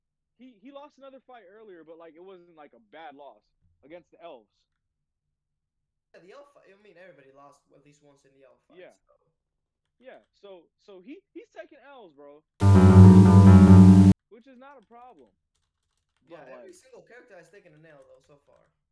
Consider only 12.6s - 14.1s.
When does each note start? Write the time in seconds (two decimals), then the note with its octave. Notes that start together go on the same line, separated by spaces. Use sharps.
12.61 G2
12.75 F#2
12.89 G2
13.03 G#2
13.25 G2
13.46 F#2
13.67 G2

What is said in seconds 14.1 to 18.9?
which is not a problem. Yeah, But, every like, single character has taken a nail though so far.